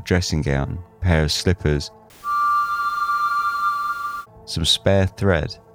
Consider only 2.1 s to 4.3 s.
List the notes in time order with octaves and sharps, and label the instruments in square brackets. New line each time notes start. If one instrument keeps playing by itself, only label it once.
[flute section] D6 F6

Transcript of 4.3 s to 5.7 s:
some spare thread,